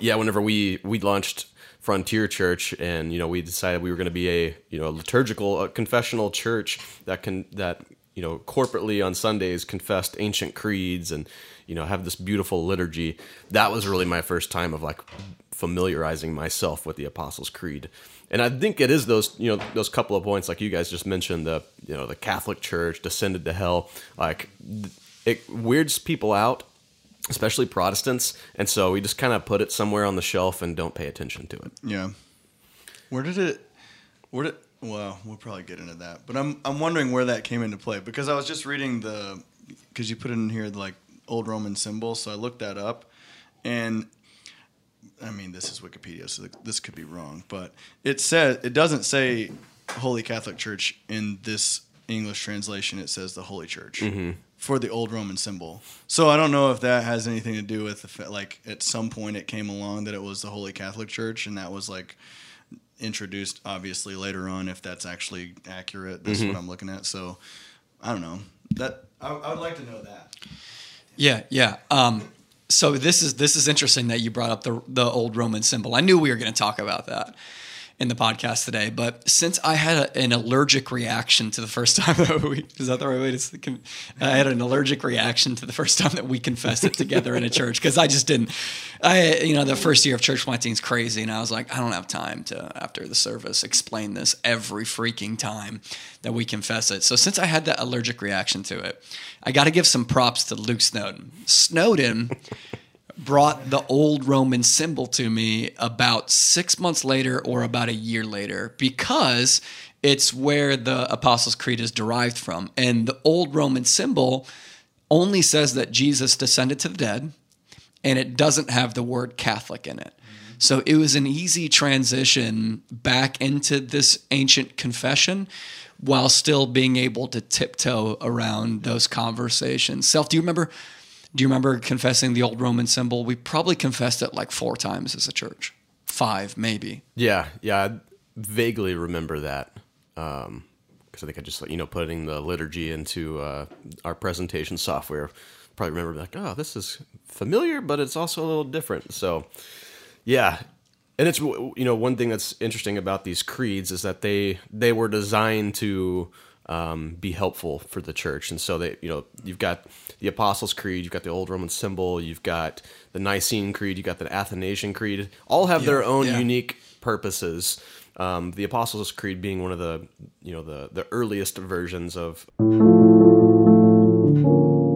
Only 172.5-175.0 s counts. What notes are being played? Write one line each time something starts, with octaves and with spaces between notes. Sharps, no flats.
A2
F3 A3
A2
F3 A3
A2
F3 A3
A2
F3 A3
D3
F3 A#3 C#4
D3